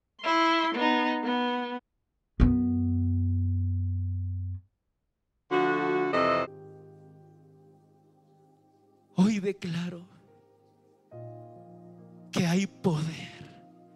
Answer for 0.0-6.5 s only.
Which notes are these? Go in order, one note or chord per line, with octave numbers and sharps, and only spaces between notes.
E4 C6
B3 D#4
B3
F#2 B3
D3 F3 A3 F#4
F2 C3 E3 A4 C5 D#5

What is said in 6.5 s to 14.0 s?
Hoy declaro que hay poder,